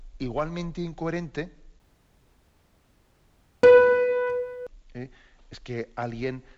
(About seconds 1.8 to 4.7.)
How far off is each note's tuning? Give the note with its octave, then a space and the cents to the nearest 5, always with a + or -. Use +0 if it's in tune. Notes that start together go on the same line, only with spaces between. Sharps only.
B4 +0